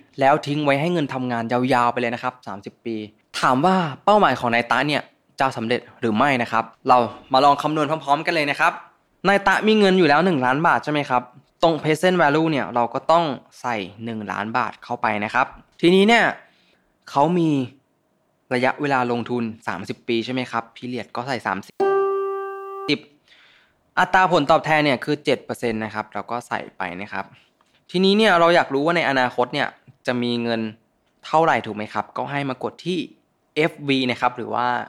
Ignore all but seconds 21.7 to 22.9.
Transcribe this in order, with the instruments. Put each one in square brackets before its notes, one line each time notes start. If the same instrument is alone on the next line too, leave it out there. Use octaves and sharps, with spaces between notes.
[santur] G4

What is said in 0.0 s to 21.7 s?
แล้วทิ้งไว้ให้เงินทำงานยาวๆไปเลยนะครับ 30 ปี ถามว่าเป้าหมายของนายตะเนี่ยจะสำเร็จหรือไม่นะครับ เรามาลองคำนวณพร้อมๆ กันเลยนะครับ นายตะมีเงินอยู่แล้ว 1 ล้านบาทใช่ไหมครับ ตรง present value เนี่ยเราก็ต้อง ใส่ 1 ล้านบาทเข้าไปนะครับ ทีนี้เนี่ยเขามีระยะเวลาลงทุน 30 ปีใช่ไหมครับพีเรียดก็ใส่